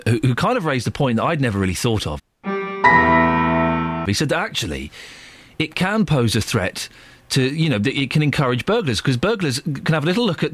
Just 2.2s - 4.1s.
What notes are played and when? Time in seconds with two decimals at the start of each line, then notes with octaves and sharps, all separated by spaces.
2.45 G3
2.84 E2 A3 B5 A#6 B6